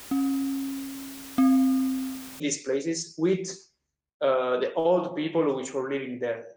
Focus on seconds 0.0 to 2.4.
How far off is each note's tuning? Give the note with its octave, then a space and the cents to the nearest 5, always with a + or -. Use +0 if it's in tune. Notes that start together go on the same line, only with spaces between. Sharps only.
C#4 -30
C4 +5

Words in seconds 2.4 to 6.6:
these places with uh, the old people which were living there.